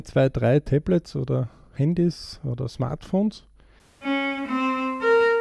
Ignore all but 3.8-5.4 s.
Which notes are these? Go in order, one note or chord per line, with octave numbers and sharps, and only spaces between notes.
C#4
C4
A#4